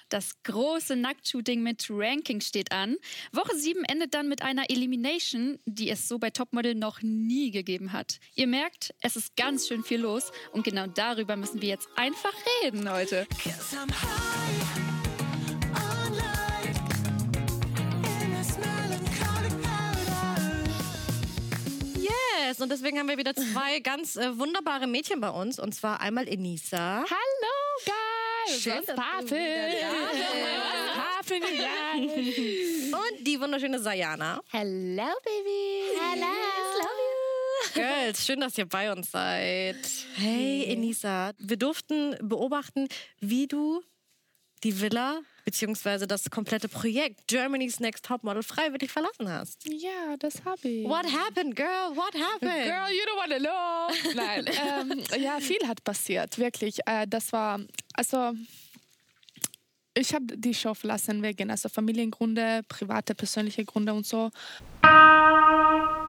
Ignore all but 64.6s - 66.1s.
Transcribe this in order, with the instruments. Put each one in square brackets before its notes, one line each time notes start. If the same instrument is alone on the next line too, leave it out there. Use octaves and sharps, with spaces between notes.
[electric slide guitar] D#4